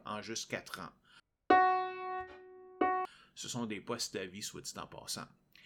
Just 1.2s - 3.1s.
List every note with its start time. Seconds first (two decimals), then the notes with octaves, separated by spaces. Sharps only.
1.50 F#4
2.81 F#4